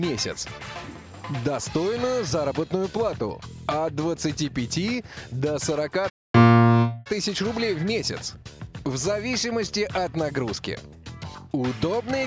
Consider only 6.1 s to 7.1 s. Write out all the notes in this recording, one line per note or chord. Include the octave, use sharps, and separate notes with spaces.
A#2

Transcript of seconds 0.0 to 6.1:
месяц. Достойную заработную плату. От 25 до 40